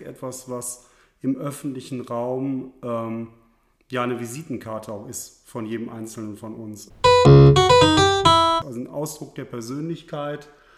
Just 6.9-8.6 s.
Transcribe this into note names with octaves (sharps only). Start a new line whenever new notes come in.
B4
C#2
F#4
B4
D#4
G4
E4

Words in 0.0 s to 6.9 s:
etwas, was im öffentlichen Raum ähm, ja eine Visitenkarte auch ist von jedem Einzelnen von uns.